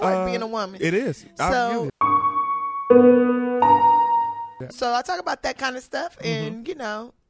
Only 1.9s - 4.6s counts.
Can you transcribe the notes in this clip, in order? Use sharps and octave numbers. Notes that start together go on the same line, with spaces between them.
C#6
B3
A#5